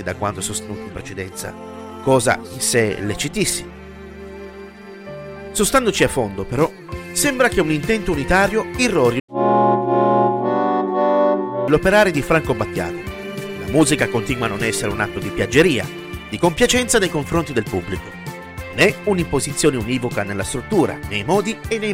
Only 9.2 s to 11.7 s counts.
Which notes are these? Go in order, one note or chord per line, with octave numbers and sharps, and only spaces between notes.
B2 G#3 C#4 F4
B2 G#3 C#4 F4
G3 B3 D4 F#4
G3 B3 D4 F#4
B2 G3